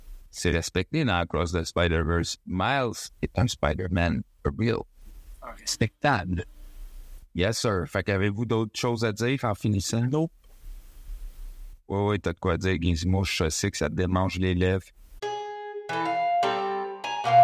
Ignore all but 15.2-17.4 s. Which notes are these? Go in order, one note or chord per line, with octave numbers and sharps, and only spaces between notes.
G#4
E3 A4
F5
G3 C4 A4 A#5
G#5 A#5
B2 A#3 F4 F5